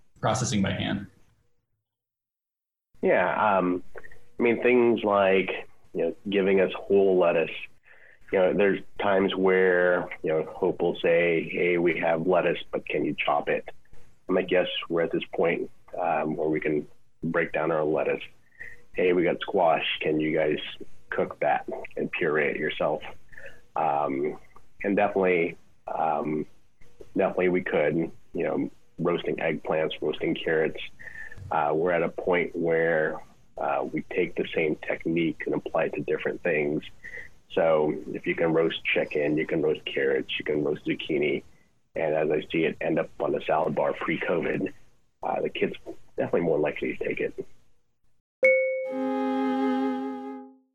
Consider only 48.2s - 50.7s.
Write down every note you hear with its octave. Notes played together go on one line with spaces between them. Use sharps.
C5 C#7
C4 G#4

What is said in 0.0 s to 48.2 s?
processing by hand. Yeah, um, I mean things like you know giving us whole lettuce. You know, there's times where you know Hope will say, "Hey, we have lettuce, but can you chop it?" I'm like, "Yes, we're at this point um, where we can break down our lettuce." Hey, we got squash. Can you guys cook that and puree it yourself? Um, and definitely, um, definitely we could, you know, roasting eggplants, roasting carrots, uh, we're at a point where uh, we take the same technique and apply it to different things. So if you can roast chicken, you can roast carrots, you can roast zucchini, and as I see it end up on the salad bar pre-COVID, uh, the kids definitely more likely to take it.